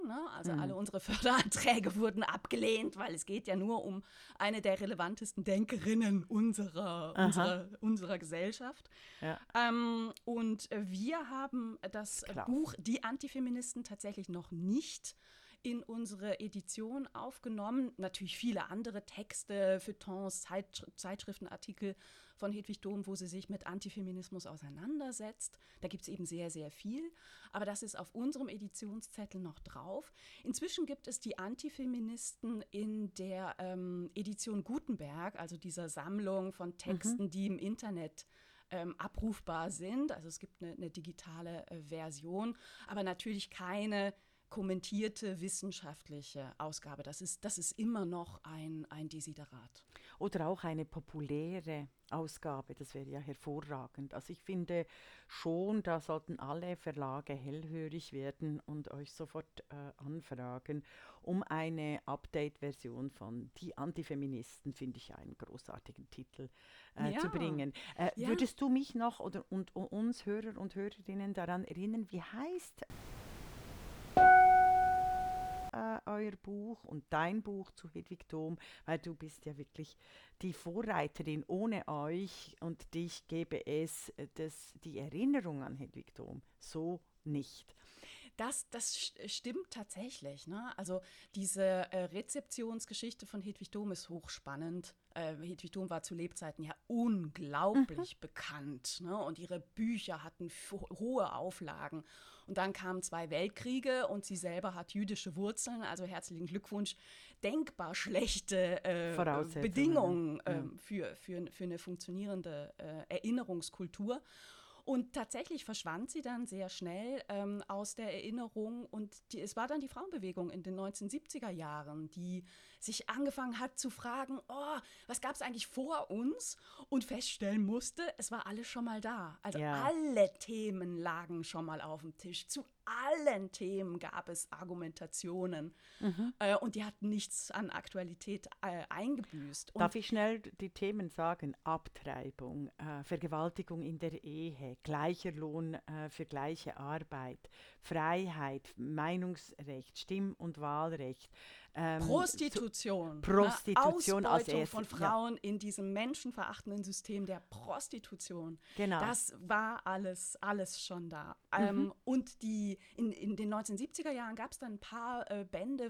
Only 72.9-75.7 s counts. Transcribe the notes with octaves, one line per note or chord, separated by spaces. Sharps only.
F#5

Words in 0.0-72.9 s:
Ne? Also mhm. alle unsere Förderanträge wurden abgelehnt, weil es geht ja nur um eine der relevantesten Denkerinnen unserer, unserer, unserer Gesellschaft. Ja. Ähm, und wir haben das Klar. Buch Die Antifeministen tatsächlich noch nicht in unsere Edition aufgenommen. Natürlich viele andere Texte, Feuilletons, Zeit, Zeitschriftenartikel von Hedwig Dom, wo sie sich mit Antifeminismus auseinandersetzt. Da gibt es eben sehr, sehr viel. Aber das ist auf unserem Editionszettel noch drauf. Inzwischen gibt es die Antifeministen in der ähm, Edition Gutenberg, also dieser Sammlung von Texten, mhm. die im Internet ähm, abrufbar sind. Also es gibt eine, eine digitale äh, Version, aber natürlich keine kommentierte wissenschaftliche Ausgabe. Das ist, das ist immer noch ein, ein Desiderat. Oder auch eine populäre Ausgabe, das wäre ja hervorragend. Also ich finde schon, da sollten alle Verlage hellhörig werden und euch sofort äh, anfragen, um eine Update-Version von Die Antifeministen, finde ich einen großartigen Titel, äh, ja. zu bringen. Äh, ja. Würdest du mich noch oder und, und, uns Hörer und Hörerinnen daran erinnern, wie heißt